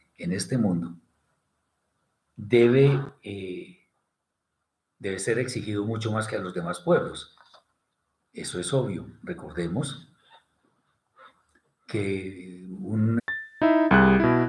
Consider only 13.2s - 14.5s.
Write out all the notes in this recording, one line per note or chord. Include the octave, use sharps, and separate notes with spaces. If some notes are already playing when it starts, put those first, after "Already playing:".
A6
D#4 E4 E5
C2 G3 G#4 F#6
B2 E4